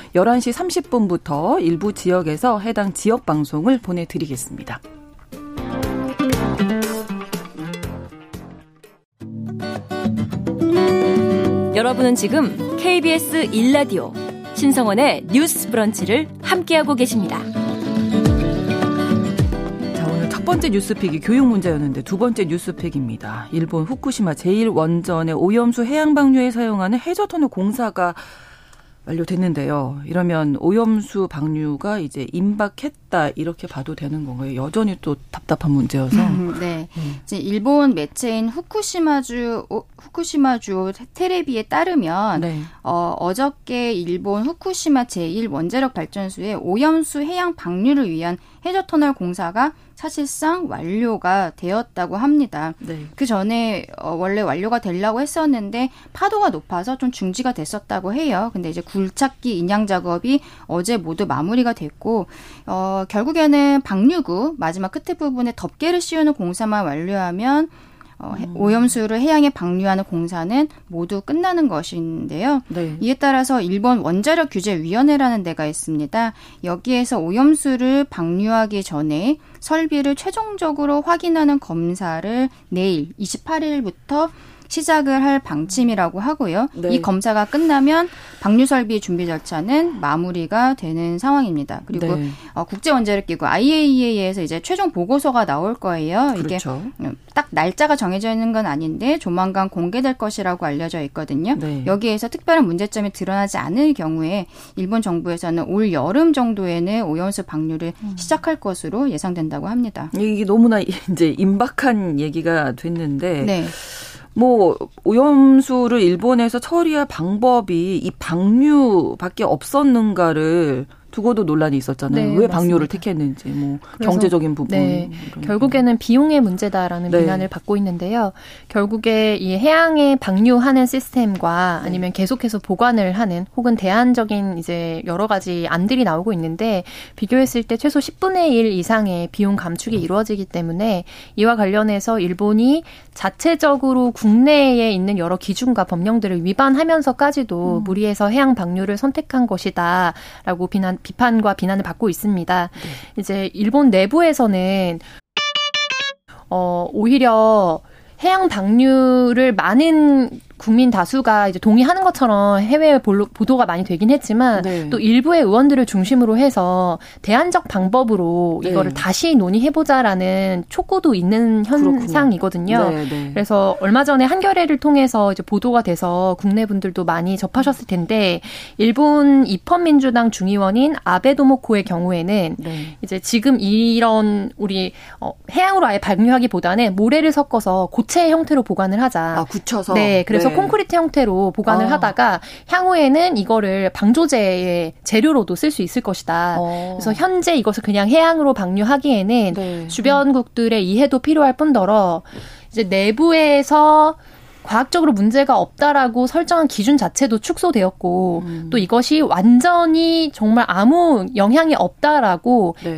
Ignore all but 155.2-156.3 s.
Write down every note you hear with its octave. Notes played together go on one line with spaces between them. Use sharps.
D5
D5
D5
C5
C#5